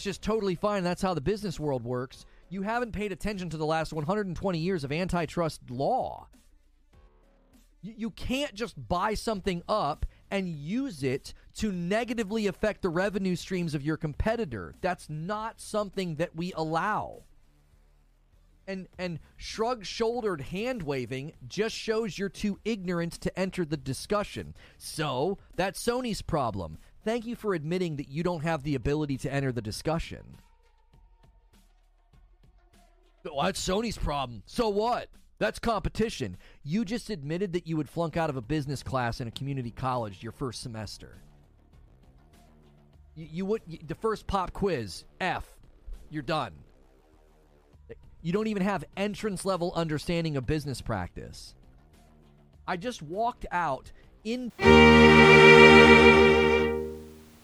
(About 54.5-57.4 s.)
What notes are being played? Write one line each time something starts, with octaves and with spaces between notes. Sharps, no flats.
D#2 G4 A#4